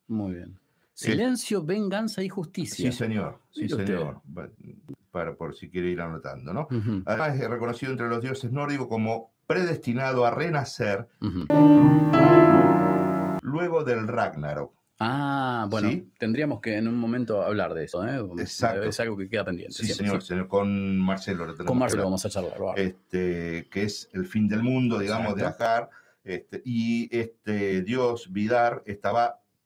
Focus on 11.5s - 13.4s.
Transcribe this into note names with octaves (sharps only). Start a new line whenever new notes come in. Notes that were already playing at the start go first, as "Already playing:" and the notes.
Already playing: D#3 D4
D#3
D#3 E4
F4
E4
F#2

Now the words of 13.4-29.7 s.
luego del Ragnarok. Ah, bueno, ¿Sí? tendríamos que en un momento hablar de eso, ¿eh? Exacto. Es algo que queda pendiente. Sí, señor, señor, Con Marcelo. lo tenemos Con Marcelo vamos a charlar. Este, que es el fin del mundo, digamos, de Exacto. Este, y este dios Vidar estaba